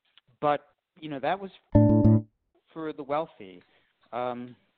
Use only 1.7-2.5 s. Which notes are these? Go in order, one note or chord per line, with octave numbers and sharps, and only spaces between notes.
A2 D4
A2
A2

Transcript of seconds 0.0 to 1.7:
but you know that was